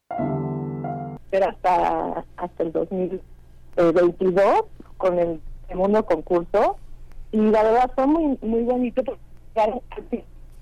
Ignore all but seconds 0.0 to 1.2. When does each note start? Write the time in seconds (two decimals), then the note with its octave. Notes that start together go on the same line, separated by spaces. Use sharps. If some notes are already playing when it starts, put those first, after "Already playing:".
0.11 F5
0.18 E2 D3 G3 E5
0.84 F5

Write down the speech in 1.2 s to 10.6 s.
hacer hasta hasta el 2022 con el segundo concurso y la verdad fue muy muy bonito